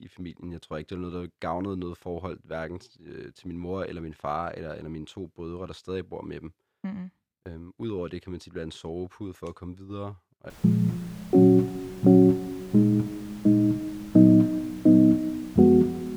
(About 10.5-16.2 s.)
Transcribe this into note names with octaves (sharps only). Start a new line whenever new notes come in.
A#2 F3 G#3
A#2 F#3 C#4 F#4
A#2 F#3 C#4 F#4
A#2 G#3 D#4
A#2 G#3 D#4
A#2 F#3 B3 D#4
A#2 F#3 B3 D#4
F#2 F3 G#3 B3 F#4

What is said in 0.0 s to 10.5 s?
i familien. Jeg tror ikke, det er noget, der vil gavne noget forhold, hverken øh, til min mor eller min far, eller, eller mine to brødre, der stadig bor med dem. Mm-hmm. Øhm, Udover det kan man sige, at det en sovepude for at komme videre, og